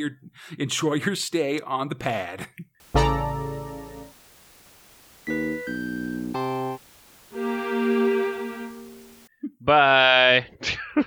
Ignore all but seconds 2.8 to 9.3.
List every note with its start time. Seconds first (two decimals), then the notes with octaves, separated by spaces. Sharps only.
2.94 A1 C#3 A4 D5 A#5
5.27 D#2 B4 B6
5.67 B1 G6
6.34 C3 G5 A5 C6
7.34 A#3 G4